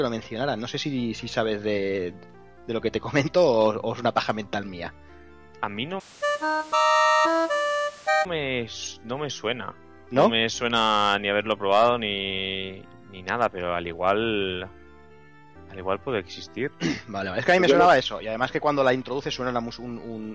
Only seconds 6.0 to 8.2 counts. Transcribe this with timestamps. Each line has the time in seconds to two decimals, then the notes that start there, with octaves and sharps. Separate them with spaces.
6.23 D5
6.42 D#4
6.73 D#5 A#5 D6 E6
7.25 E4
7.50 D5
8.07 D#5 G5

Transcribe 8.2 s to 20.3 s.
me, no me suena. ¿No? me suena ni haberlo probado ni, ni nada, pero al igual. Al igual puede existir. Vale, vale. es que a mí me sonaba eso. Y además que cuando la introduce suena una, mus- un- un-